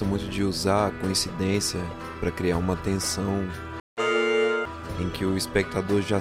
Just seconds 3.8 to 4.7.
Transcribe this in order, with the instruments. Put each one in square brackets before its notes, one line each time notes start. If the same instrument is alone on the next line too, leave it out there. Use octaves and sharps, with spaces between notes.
[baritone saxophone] A#2 [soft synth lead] A4 [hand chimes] D#5 D#6 F6 [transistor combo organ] F5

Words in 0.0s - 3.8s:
muito de usar a coincidência para criar uma tensão